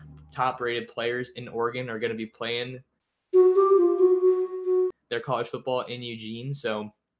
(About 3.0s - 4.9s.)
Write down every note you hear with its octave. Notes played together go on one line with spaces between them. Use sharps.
F#4
G4
F4
F#4
F#4
F#4